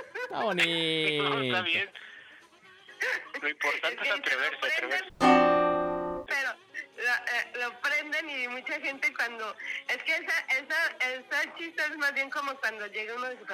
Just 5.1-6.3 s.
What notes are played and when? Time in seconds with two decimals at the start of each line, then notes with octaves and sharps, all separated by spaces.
5.21 F3 C4 D4 F#4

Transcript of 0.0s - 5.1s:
Está bonito. No, está bien. Lo importante es que atreverse, lo prenden, atreverse.